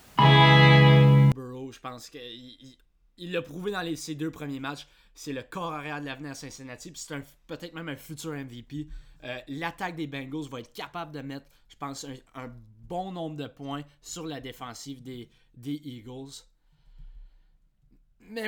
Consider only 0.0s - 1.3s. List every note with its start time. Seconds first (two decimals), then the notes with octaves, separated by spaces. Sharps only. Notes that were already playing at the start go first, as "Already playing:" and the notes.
0.19 C#2 E3 E4 G#4 B5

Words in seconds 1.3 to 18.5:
Burrow. Je pense qu'il il l'a prouvé dans les, ses deux premiers matchs. C'est le corps arrière de l'avenir à Cincinnati. C'est peut-être même un futur MVP. Euh, l'attaque des Bengals va être capable de mettre, je pense, un, bon nombre de points sur la défensive des, des Eagles. Mais